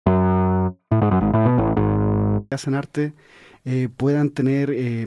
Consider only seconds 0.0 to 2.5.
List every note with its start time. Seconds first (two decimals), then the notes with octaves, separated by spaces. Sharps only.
0.06 F#2
0.91 A2
1.02 G#2
1.11 F#2
1.21 G#1 G#2
1.34 A2
1.45 B2
1.58 A1 A2
1.77 G#1 G#2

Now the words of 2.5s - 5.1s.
hacen arte eh, puedan tener